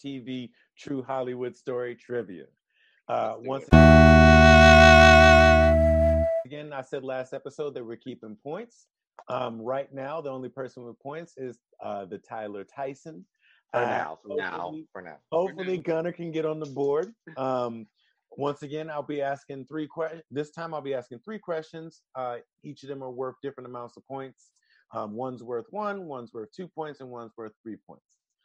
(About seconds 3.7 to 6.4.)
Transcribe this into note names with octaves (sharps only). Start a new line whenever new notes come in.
D#2 F#4 E5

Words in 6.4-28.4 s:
again, I said last episode that we're keeping points. Um, right now, the only person with points is uh, the Tyler Tyson. For now, for now, for now. Hopefully. Gunner can get on the board. Um, once again, I'll be asking three questions. This time, I'll be asking three questions. Uh, each of them are worth different amounts of points. Um, one's worth one, one's worth two points, and one's worth three points.